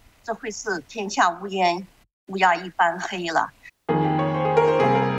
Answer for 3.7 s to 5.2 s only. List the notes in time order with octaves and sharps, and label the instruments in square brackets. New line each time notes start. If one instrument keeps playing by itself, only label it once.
[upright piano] F2 D#3 A#3 G#4
G4
C#5
C5
G#4
A#4
C5
C3 G3 A#3 G#4
A#4